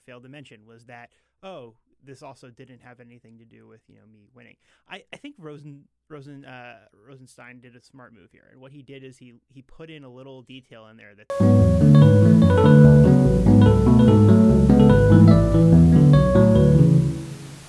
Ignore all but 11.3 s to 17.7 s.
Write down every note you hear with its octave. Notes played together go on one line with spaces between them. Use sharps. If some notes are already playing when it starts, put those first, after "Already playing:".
Already playing: C#5
G#2 F#3 B3
E2
D3 A3
C#5
G#2 B4
E3 A3
F#2 C#5
B4
A4
D3 A3 B4
D2
C#3 F#3 B3
A1
G#2 F#3 B3
B4
C#2 A4
B2 A3
B4
G#2 A4
F#3 A3
C#2
C#3 G#3 B3
A4
G#1 B4
G#2 E3 A3
E5
A1 D5
A2 E3
E2
D3 F#3 B3
B1 C#5
A2 F#3
D2 B4
C#3 E3